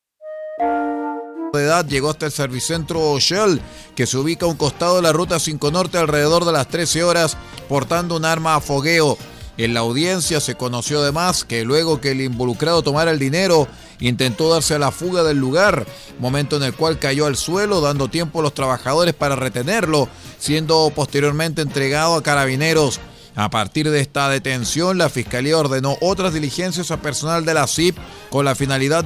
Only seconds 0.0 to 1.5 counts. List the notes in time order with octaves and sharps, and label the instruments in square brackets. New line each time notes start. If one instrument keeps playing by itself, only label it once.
[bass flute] D#5
[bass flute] D4 [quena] A#4 [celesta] F5
[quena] E4